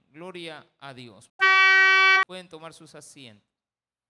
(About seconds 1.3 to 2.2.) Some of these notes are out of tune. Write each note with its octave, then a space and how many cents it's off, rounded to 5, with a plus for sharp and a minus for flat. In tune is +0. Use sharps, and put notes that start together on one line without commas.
G4 -45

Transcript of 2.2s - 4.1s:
Pueden tomar sus asientos.